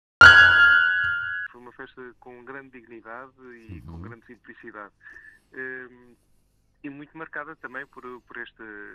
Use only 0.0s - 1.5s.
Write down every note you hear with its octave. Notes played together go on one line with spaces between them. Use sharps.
F6 F#6 G#6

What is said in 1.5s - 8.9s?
Foi uma festa com grande dignidade e uhum. com grande simplicidade. Um, e muito marcada também por, por, este,